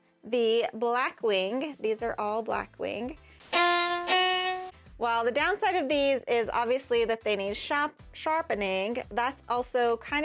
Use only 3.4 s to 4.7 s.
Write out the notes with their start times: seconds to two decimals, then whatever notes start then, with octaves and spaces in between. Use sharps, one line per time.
3.53 F4
4.08 F#4